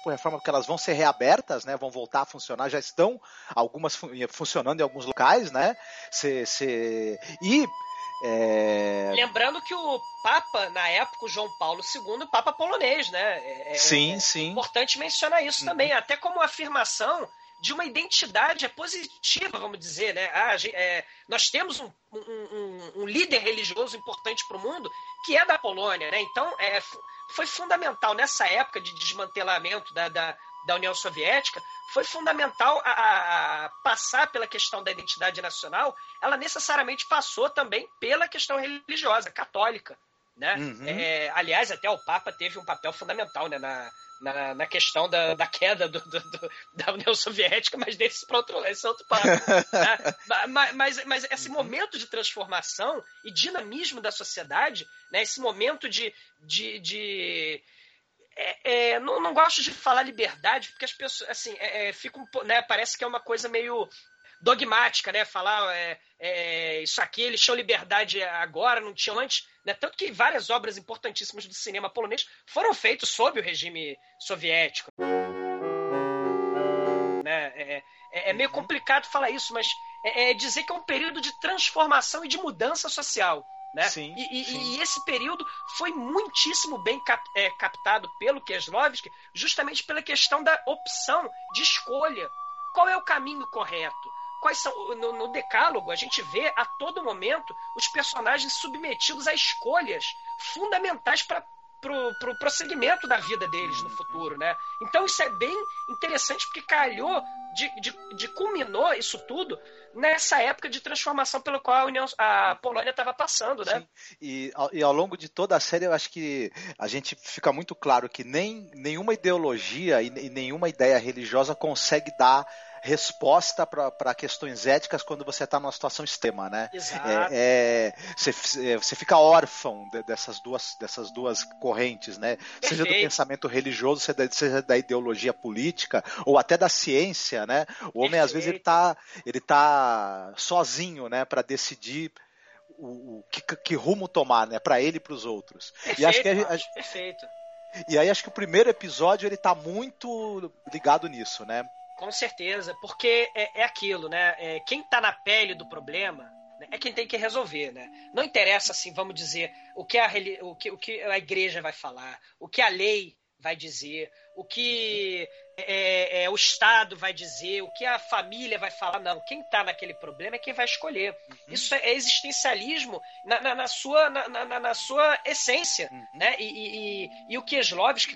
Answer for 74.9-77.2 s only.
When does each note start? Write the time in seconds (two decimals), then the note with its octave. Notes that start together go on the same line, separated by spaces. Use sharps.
74.98 F#2 F#4
75.29 F#2
75.60 E3 G4
75.89 C#3
76.21 F#2
76.52 D3
76.81 F#2